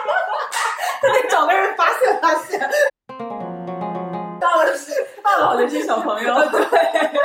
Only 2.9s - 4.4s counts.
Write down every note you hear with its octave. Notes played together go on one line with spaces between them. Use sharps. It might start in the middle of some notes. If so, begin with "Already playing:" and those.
C4
A#3
G#3
F3 F#3
F#3
G#3
F#3
G#3